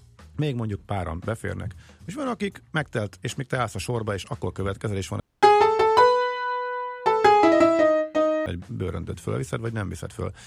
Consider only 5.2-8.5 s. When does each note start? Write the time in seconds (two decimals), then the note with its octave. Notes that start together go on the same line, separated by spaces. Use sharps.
5.43 G#4 G#5
5.61 A4 A5
5.79 A4 A5
5.97 B4 B5
7.06 A4 A5
7.24 G#4 G#5
7.43 E4 E5
7.52 D#5
7.60 E4 E5
7.79 D#4 D#5
8.15 D#4 D#5